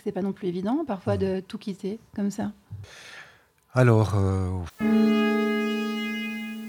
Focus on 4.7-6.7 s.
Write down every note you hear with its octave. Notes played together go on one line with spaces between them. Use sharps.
G#3 A3 D4 G#4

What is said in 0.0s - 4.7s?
que c'est pas non plus évident parfois de tout quitter comme ça? Alors, euh,